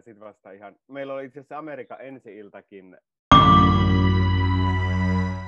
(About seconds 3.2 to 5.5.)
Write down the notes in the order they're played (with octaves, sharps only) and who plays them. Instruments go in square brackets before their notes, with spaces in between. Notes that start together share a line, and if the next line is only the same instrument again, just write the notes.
[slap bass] A1 D3 [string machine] F#2 B5 [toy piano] D6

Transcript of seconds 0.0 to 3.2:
Ja sit vasta ihan, meillä oli itse asiassa Amerikan ensi-iltakin